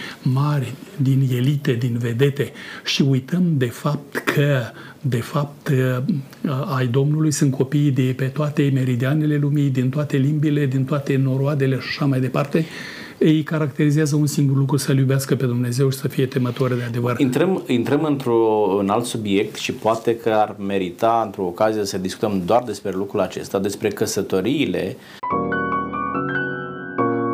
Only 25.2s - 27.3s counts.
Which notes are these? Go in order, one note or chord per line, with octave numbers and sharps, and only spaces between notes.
B5
E2 B2 G3 A#3 C#4 C#6
F#6
C#6
D6
C#3 F#3 B3 E6
G6
F#6
A#2 A#3 C#4 C#6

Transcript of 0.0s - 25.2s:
mari, din elite, din vedete. Și uităm de fapt că de fapt ă, ai Domnului sunt copiii de pe toate meridianele lumii, din toate limbile, din toate noroadele și așa mai departe îi caracterizează un singur lucru, să-L iubească pe Dumnezeu și să fie temători de adevăr. Intrăm, intrăm într-un alt subiect și poate că ar merita într-o ocazie să discutăm doar despre lucrul acesta, despre căsătoriile